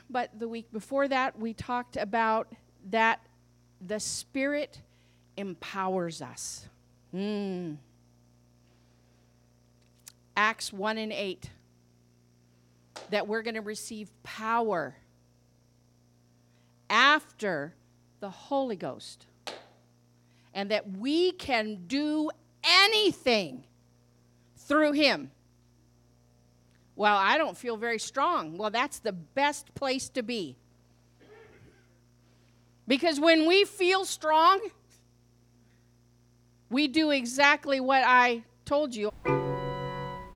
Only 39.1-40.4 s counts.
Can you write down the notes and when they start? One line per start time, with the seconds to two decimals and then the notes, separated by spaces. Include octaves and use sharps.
39.26 C#3 F#3 F4 G4 B4 A5 B5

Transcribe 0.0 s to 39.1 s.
but the week before that, we talked about that the Spirit empowers us. Mm. Acts 1 and 8. That we're going to receive power after the Holy Ghost. And that we can do anything through Him. Well, I don't feel very strong. Well, that's the best place to be. Because when we feel strong, we do exactly what I told you